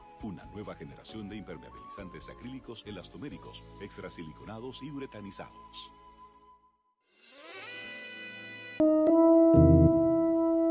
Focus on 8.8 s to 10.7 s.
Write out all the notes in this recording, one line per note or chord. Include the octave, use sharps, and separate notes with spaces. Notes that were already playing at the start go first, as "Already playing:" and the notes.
Already playing: D#4
E4
E2 C3 D#3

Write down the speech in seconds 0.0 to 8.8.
una nueva generación de impermeabilizantes acrílicos elastoméricos, extrasiliconados y uretanizados.